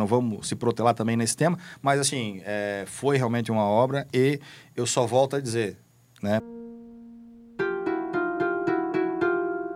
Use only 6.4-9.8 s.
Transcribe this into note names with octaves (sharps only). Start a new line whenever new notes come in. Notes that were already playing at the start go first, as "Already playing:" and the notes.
Already playing: A#3
F4 G4
E4 F#4
D#4 F4
F4 G4
E4 F#4
E4 F#4
F4 G4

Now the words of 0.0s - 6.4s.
não vamos se protelar também nesse tema, mas, assim, é, foi realmente uma obra e eu só volto a dizer, né,